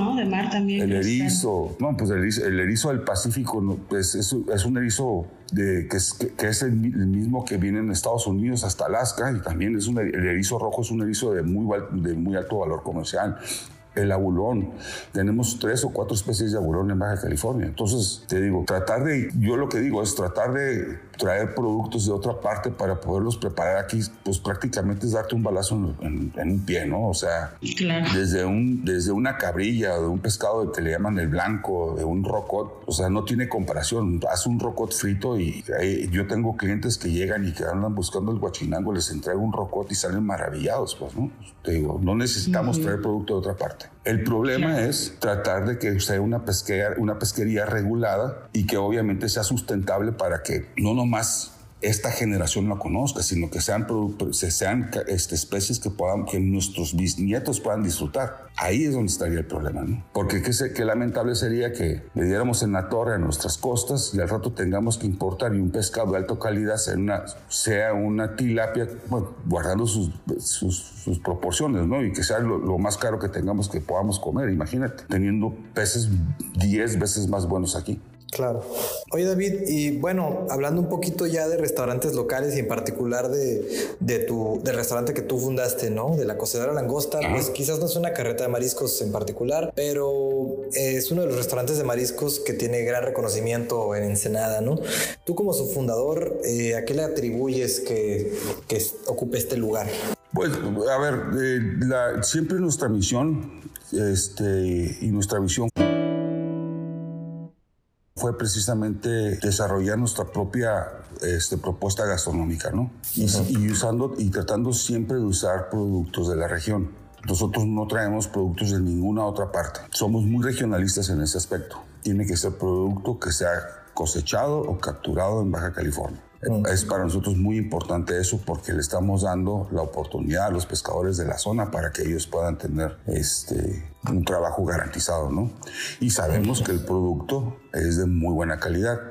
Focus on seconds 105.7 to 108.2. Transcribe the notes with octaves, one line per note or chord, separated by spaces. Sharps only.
E3 C#4 D4 E4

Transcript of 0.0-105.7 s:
¿no? De mar también. El erizo, no, pues el erizo, del Pacífico pues es, es un erizo de, que, es, que, es el, mismo que viene en Estados Unidos hasta Alaska y también es un, el erizo rojo es un erizo de muy, de muy alto valor comercial el abulón. Tenemos tres o cuatro especies de abulón en Baja California. Entonces, te digo, tratar de, yo lo que digo es tratar de traer productos de otra parte para poderlos preparar aquí, pues prácticamente es darte un balazo en, un pie, ¿no? O sea, desde, un, desde una cabrilla, de un pescado que le llaman el blanco, de un rocot, o sea, no tiene comparación. Haz un rocot frito y yo tengo clientes que llegan y que andan buscando el guachinango, les entrego un rocot y salen maravillados, pues, ¿no? Te digo, no necesitamos traer producto de otra parte. El problema es tratar de que sea una pesquería, una pesquería regulada y que obviamente sea sustentable para que no nomás esta generación lo conozca, sino que sean, sean este, especies que, puedan, que nuestros bisnietos puedan disfrutar. Ahí es donde estaría el problema, ¿no? Porque qué, qué lamentable sería que le diéramos en la torre a nuestras costas y al rato tengamos que importar y un pescado de alta calidad sea una, sea una tilapia, guardando sus, sus, proporciones, ¿no? Y que sea lo, lo, más caro que tengamos que podamos comer, imagínate, teniendo peces 10 veces más buenos aquí. Claro. Oye David, y bueno, hablando un poquito ya de restaurantes locales y en particular de, de tu del restaurante que tú fundaste, ¿no? De la Cocedera Langosta, pues quizás no es una carreta de mariscos en particular, pero es uno de los restaurantes de mariscos que tiene gran reconocimiento en Ensenada, ¿no? Tú como su fundador, eh, ¿a qué le atribuyes que, que ocupe este lugar? Pues, a ver, eh, siempre nuestra misión este, y nuestra visión